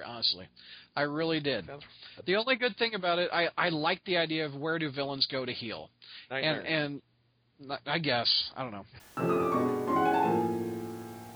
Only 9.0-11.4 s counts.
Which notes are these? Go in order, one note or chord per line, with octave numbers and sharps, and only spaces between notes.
C3 F3 A3 C#4 E6
D#6
D6
B2 G#3 B3 D4 C#6
E3 G#3 C#4 C6
F#5
G#5
A5
A2 F3 A#3 G#5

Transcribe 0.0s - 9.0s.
Honestly, I really did. The only good thing about it, I I like the idea of where do villains go to heal, Nightmare. and and I guess I don't know.